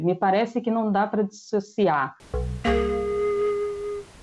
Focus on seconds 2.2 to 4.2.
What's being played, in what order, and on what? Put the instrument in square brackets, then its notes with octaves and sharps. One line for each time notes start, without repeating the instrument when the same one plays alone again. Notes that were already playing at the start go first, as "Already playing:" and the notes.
[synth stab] B1
[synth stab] C2 A#3 [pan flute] G#4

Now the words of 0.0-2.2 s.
Me parece que não dá para dissociar.